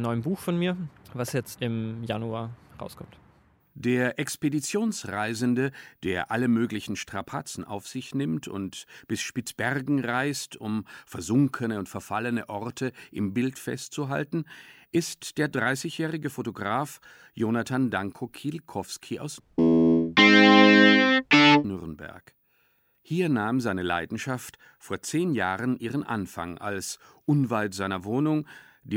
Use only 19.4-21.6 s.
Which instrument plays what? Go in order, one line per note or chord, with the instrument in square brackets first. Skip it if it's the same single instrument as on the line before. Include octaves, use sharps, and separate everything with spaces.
[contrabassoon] E2
[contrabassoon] G#2 [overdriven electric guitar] C4
[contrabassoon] D3 [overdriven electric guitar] D4 A4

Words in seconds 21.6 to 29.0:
Nürnberg. Hier nahm seine Leidenschaft vor zehn Jahren ihren Anfang, als unweit seiner Wohnung die